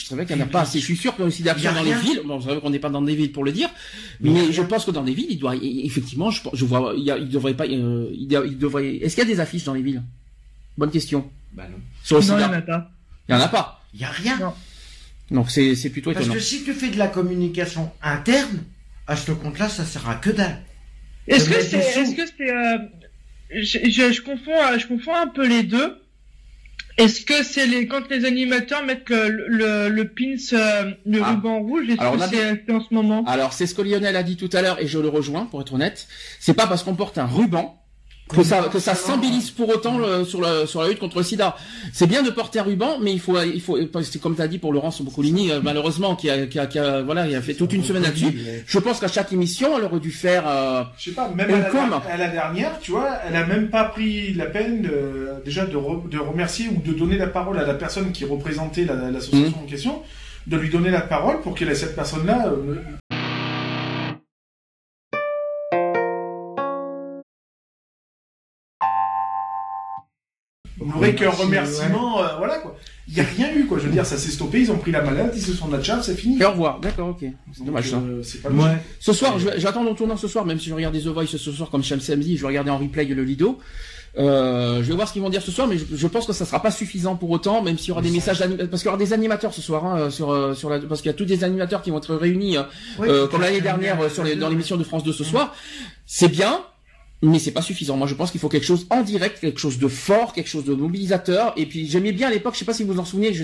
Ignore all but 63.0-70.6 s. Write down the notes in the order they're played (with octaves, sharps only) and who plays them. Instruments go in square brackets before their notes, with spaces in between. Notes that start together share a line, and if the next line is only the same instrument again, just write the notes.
[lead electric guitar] B2 D#3
[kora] D5
F3
A#4
C#4
[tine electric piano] G5 A5 C6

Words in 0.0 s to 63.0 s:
Je savais qu'il n'y en a pas assez. Je suis sûr qu'il y a aussi d'action dans les villes. Bon, c'est vrai qu'on n'est pas dans des villes pour le dire, mais, je pense que dans des villes, il doit effectivement, je, je vois, il, y a, il devrait pas, euh, il, devrait. Est-ce qu'il y a des affiches dans les villes? Bonne question. Bah non. Sur non, il y en a pas. Il y en a pas. Il y a rien. Non. Donc c'est c'est plutôt Parce que si tu fais de la communication interne à ce compte-là, ça sert à que dalle. Est-ce que c'est, est-ce que c'est, euh, je, je, je, confonds, euh, je confonds un peu les deux. Est-ce que c'est les quand les animateurs mettent le, le, le pins, euh, le ah. ruban rouge, est-ce que c'est en ce moment? Alors c'est ce que Lionel a dit tout à l'heure et je le rejoins pour être honnête. C'est pas parce qu'on porte un ruban que ça que ça symbolise pour autant sur la sur la lutte contre le sida. C'est bien de porter un ruban, mais il faut il faut c'est comme tu as dit pour Laurence Boccolini euh, malheureusement qui a, qui a, qui a voilà il a fait toute une semaine là-dessus. Je pense qu'à chaque émission elle aurait dû faire. Euh, je sais pas même à la, dernière tu vois elle a même pas pris la peine de, déjà de, de remercier ou de donner la parole à la personne qui représentait l'association mmh. en question de lui donner la parole pour que cette personne-là euh,